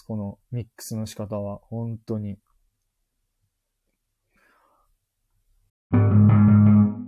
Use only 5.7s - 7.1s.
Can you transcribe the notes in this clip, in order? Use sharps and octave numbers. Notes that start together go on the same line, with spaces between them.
G#2 B3
G#2
G#2
G#2
G#2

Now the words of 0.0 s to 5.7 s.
このミックスの仕方は。本当に。